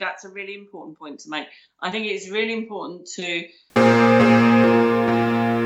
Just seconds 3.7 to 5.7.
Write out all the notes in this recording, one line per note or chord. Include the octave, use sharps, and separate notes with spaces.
A#2 A#3 G#4 C5
A#2 A#3 G#4 C5
A#2 A#3 F4
A#2 A#3 F4